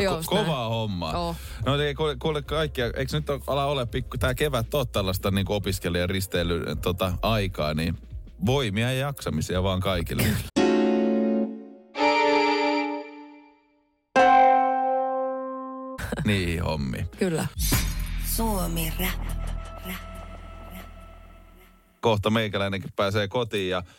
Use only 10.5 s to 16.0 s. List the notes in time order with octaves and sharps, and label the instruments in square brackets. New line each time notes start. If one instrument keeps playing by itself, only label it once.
[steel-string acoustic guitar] A3 C#4 D#4 F4 F#4 G#4
[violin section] D4 G#4 A4 A#5 D7
[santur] C4 [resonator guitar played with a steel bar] C5 F#5